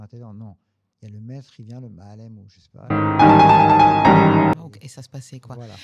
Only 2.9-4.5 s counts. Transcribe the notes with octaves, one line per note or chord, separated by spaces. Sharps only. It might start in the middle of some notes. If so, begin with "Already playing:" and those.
Already playing: A1 G#2 D#3
A1 G#2 D#3 G3 G#5
A5
G#5
A5
G#5
A5
G#5
A1 G#2 D#3 G3 A#5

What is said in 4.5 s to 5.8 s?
Ah, et-. Et ça se passait quoi voilà.